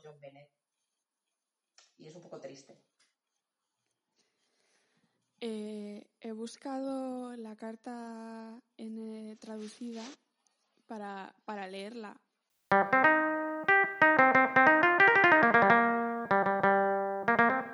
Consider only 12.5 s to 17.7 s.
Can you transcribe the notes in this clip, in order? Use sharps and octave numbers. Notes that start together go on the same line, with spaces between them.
G3
C4
D#4
G4
D#4
C4
C4
C4
D#4
F4
G4
A#4
G4
F4
D#4
A#3
A#3
G3
A#3
G3
G3
G3
A#3
A#3
C4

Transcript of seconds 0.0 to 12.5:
John Bennett. Y es un poco triste. Eh, he buscado la carta eh, traducida para, para, leerla